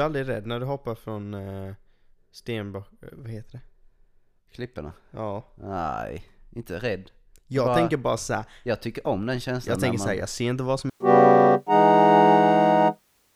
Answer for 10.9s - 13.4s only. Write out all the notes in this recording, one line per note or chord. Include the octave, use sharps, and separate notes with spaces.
C#3 G3 B3 F#4 G4
E3 G#3 D#4 G#4 F#5 A#5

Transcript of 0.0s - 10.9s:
aldrig rädd när du hoppar från uh, stenbock, eh, vad heter det? klipporna? Ja. Nej, inte rädd. Jag Bara- tänker bara så här, Jag tycker om den känslan jag tänker man här, jag ser inte vad som